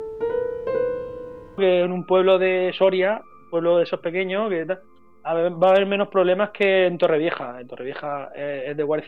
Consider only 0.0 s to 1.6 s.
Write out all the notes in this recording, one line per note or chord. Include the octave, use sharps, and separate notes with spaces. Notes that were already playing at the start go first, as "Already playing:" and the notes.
Already playing: A4
A#4
B4
C5
B4